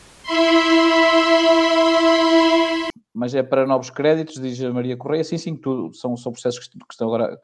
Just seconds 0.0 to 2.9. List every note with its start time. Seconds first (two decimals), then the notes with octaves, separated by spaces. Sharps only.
0.23 E4 E5 B5 C6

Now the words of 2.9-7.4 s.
mas é para novos créditos, diz a Maria Correia, sim, sim, tudo, são, são processos que estão agora